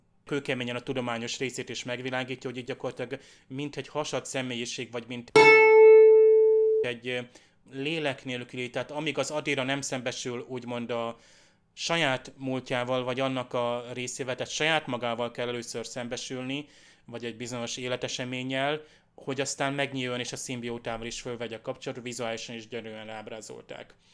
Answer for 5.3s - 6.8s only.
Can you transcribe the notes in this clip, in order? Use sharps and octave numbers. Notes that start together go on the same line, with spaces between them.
A4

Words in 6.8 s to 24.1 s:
egy lélek nélküli, tehát amíg az Adira nem szembesül úgymond a saját múltjával, vagy annak a részével, tehát saját magával kell először szembesülni, vagy egy bizonyos életeseménnyel, hogy aztán megnyíljon és a szimbiótával is fölvegye a kapcsolatot, vizuálisan is gyönyörűen ábrázolták.